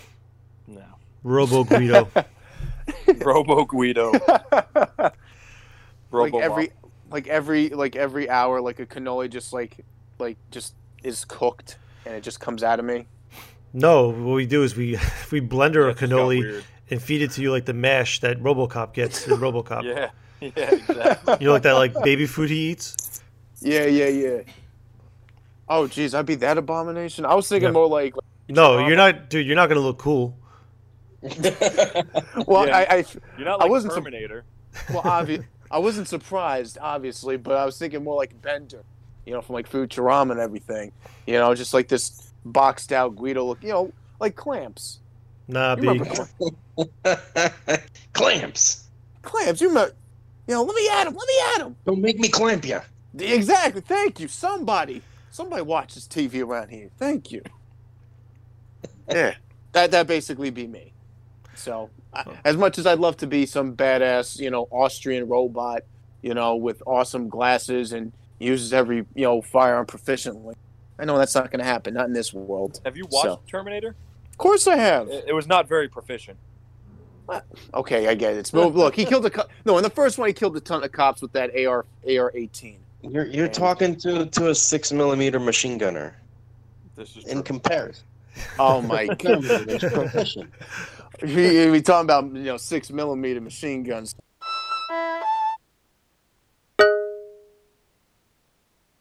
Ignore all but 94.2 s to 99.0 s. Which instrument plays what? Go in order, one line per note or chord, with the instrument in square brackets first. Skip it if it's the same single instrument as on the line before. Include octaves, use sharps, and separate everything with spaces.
[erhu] E6
E4
A5
[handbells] G#4 D#5 F#6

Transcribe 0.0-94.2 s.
No. Robo Guido. Robo Guido. Like Robo every, like every, like every hour, like a cannoli just like, like just is cooked and it just comes out of me. no, what we do is we we blender a cannoli and feed it to you like the mash that RoboCop gets in RoboCop. Yeah. Yeah. Exactly. You know, like that like baby food he eats. Yeah, yeah, yeah. Oh, geez, I'd be that abomination. I was thinking Yeah. more like, No, you're not, dude. You're not gonna look cool. well, Yeah. I, I, You're not I wasn't sup- Terminator. well, obvi- I wasn't surprised, obviously, but I was thinking more like Bender, you know, from like Futurama and everything. You know, just like this boxed out Guido look, you know, like clamps. Nah, You B. Clamps. clamps? You remember? You know, let me at him. Let me at him. Don't make me clamp you. Exactly. Thank you. Somebody, somebody watches TV around here. Thank you. yeah, that that basically be me. So, I, as much as I'd love to be some badass, you know, Austrian robot, you know, with awesome glasses and uses every you know firearm proficiently, I know that's not going to happen. Not in this world. Have you watched So. Terminator? Of course, I have. It, it was not very proficient. Uh, okay, I get it. Well, look, he killed a co- no. In the first one, he killed a ton of cops with that AR AR eighteen. You're you're talking to to a six millimeter machine gunner. This is In true. comparison, Oh my god. It's proficient. we, we talking about you know six millimeter machine guns.